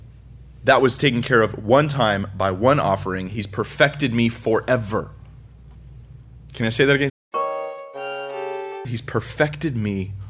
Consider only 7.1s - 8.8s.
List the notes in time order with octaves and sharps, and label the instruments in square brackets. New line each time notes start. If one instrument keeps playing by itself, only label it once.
[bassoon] D#3 [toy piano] A#4 B4 C#6 [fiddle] C#5
[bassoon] C#3 [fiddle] G5 F6
[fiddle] G4 A4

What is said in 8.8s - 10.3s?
He's perfected me